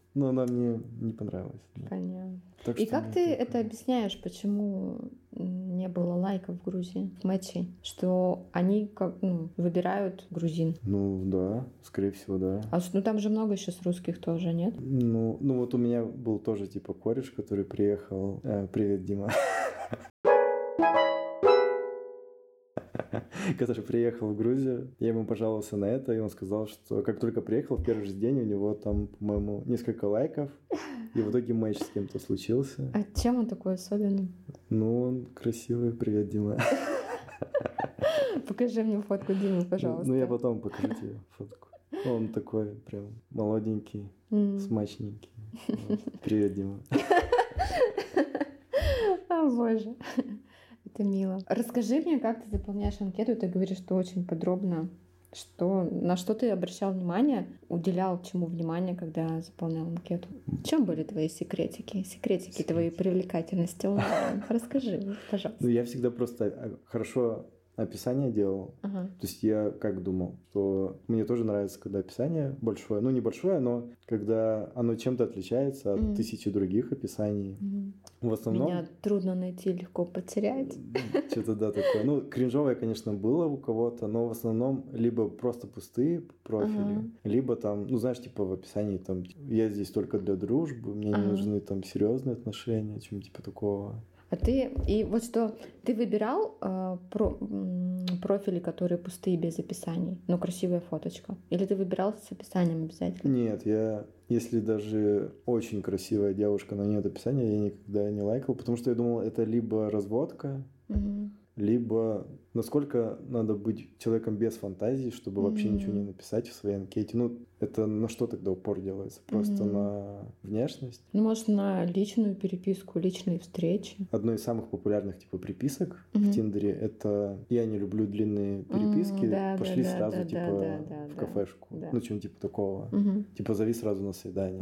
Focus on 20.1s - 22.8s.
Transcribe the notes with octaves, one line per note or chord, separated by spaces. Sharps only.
G#4 A#4 B4 C#5 D5 G#5
E4 G#5
C#5 D#5 B5
G4 G#4 B4 F5 E6